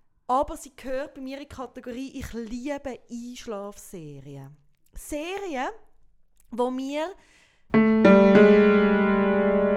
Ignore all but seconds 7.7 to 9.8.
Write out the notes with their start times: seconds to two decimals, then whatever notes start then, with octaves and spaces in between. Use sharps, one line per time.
7.74 A3
8.05 G3
8.35 G#3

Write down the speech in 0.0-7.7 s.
Aber sie gehört bei mir in die Kategorie, ich liebe Einschlafserien. Serien, wo mir